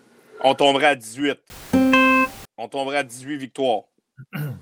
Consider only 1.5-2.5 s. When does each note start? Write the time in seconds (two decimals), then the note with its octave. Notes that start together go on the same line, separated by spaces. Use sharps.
1.73 C4
1.93 C5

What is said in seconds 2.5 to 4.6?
On tomberait à 18 victoires.